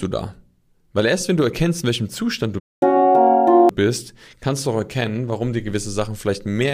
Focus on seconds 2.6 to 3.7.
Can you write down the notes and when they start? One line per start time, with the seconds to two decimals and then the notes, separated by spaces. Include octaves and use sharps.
2.82 C#4 F#4
3.15 A#3
3.47 F4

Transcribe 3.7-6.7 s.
bist, kannst du auch erkennen, warum dir gewisse Sachen vielleicht mehr